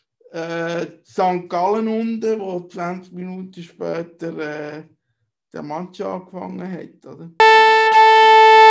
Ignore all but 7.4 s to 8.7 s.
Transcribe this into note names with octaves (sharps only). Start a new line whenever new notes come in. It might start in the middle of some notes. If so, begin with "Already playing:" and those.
Already playing: A4
A4